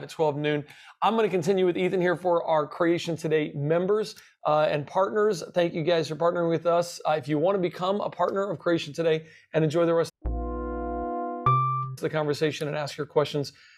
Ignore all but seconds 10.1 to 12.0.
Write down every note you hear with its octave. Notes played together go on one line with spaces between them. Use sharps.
A#1 B3 D#4 F4
C3 D6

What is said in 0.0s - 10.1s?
at 12 noon. I'm going to continue with Ethan here for our Creation Today members uh, and partners. Thank you guys for partnering with us. Uh, if you want to become a partner of Creation Today and enjoy the rest